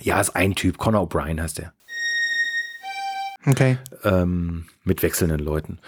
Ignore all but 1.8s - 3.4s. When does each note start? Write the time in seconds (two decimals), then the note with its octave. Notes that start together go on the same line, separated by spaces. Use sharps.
1.93 A#6
2.81 G5